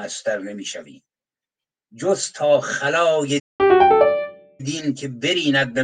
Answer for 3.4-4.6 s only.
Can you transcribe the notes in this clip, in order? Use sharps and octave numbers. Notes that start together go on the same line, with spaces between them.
G4
F#4
G5
A4
D5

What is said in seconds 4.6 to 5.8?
دین که بریند به